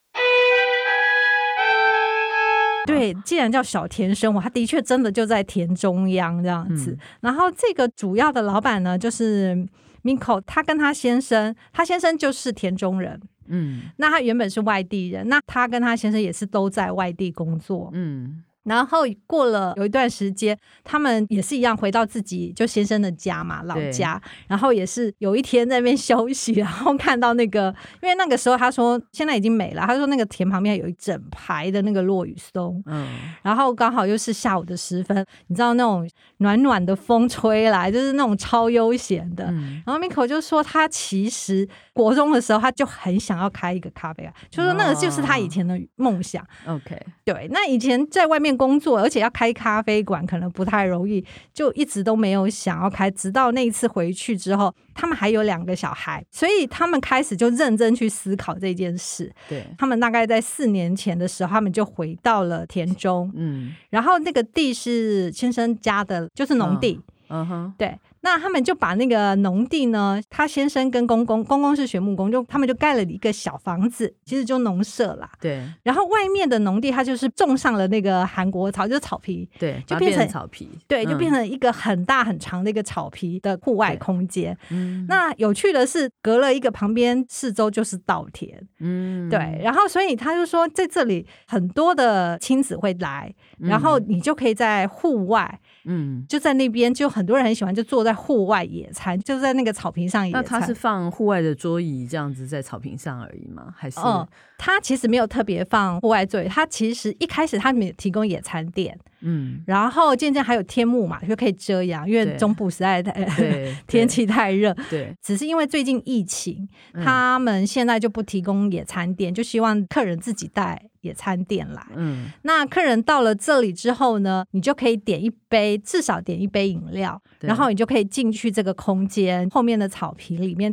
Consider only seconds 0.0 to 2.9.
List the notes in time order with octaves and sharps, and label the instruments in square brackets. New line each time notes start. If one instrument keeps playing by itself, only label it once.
[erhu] B4
[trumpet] G5
[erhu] B4 [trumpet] G#5
[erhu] A4 [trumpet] G5
[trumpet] G#5
[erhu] A4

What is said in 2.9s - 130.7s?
对，既然叫小田生活，他的确真的就在田中央这样子。嗯、然后这个主要的老板呢，就是 Miko，他跟他先生，他先生就是田中人。嗯，那他原本是外地人，那他跟他先生也是都在外地工作。嗯。然后过了有一段时间，他们也是一样回到自己就先生的家嘛，老家。然后也是有一天在那边休息，然后看到那个，因为那个时候他说现在已经没了。他说那个田旁边有一整排的那个落羽松，嗯，然后刚好又是下午的时分，你知道那种暖暖的风吹来，就是那种超悠闲的。嗯、然后 Miko 就说他其实国中的时候他就很想要开一个咖啡馆，就说那个就是他以前的梦想。哦、OK，对，那以前在外面。工作，而且要开咖啡馆，可能不太容易，就一直都没有想要开。直到那一次回去之后，他们还有两个小孩，所以他们开始就认真去思考这件事。对，他们大概在四年前的时候，他们就回到了田中，嗯，然后那个地是先生家的，就是农地，嗯哼，对。那他们就把那个农地呢，他先生跟公公，公公是学木工，就他们就盖了一个小房子，其实就农舍啦。对。然后外面的农地，他就是种上了那个韩国草，就是草皮。对，就变成，变成草皮。对，就变成一个很大很长的一个草皮的户外空间。嗯。那有趣的是，隔了一个旁边四周就是稻田。嗯。对，然后所以他就说，在这里很多的亲子会来，然后你就可以在户外。嗯，就在那边，就很多人很喜欢，就坐在户外野餐，就在那个草坪上野餐。那他是放户外的桌椅这样子在草坪上而已吗？还是？嗯，他其实没有特别放户外座椅，他其实一开始他没有提供野餐垫。嗯，然后渐渐还有天幕嘛，就可以遮阳，因为中部实在太天气太热。对，只是因为最近疫情，他们现在就不提供野餐垫，就希望客人自己带野餐垫来。嗯，那客人到了这里之后呢，你就可以点一杯，至少点一杯饮料，然后你就可以进去这个空间后面的草皮里面。